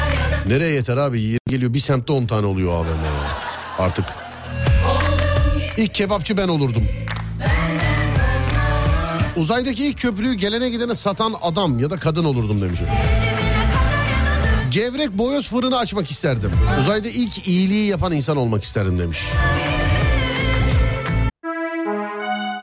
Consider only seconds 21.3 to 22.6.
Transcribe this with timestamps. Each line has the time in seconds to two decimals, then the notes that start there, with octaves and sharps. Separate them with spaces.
21.43 E4
21.85 G#3
22.19 F#5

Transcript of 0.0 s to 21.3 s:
Nereye yeter abi? Yeri geliyor bir semtte 10 tane oluyor AVM. Artık. İlk kebapçı ben olurdum. Uzaydaki ilk köprüyü gelene gidene satan adam ya da kadın olurdum demiş efendim. Gevrek boyoz fırını açmak isterdim. Uzayda ilk iyiliği yapan insan olmak isterdim demiş.